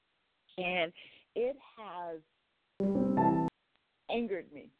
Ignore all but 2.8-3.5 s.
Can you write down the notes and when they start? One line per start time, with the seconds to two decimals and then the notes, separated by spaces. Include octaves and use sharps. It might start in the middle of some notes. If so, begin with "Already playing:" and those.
Already playing: G3
2.95 C4
3.17 E3 A5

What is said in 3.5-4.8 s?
angered me.